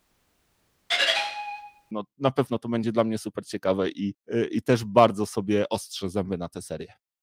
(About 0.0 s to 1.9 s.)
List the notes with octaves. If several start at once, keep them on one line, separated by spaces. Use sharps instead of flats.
F5
C#5
E5
G#5